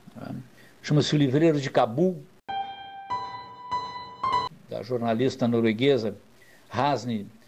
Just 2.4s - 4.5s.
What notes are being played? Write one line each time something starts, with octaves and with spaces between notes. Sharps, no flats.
G5
B5
B5
C6
B5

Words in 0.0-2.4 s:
né? chama-se O Livreiro de Cabul,